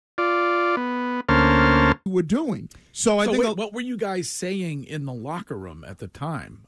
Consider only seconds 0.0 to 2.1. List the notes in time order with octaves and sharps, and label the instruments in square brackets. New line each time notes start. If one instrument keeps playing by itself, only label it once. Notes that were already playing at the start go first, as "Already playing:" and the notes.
[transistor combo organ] F4 D5
B3
D2 A#3 C#4 C5 A5 F6